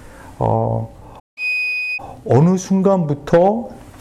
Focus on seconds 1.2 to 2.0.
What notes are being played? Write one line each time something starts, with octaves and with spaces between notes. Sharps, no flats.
D#7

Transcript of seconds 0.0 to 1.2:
어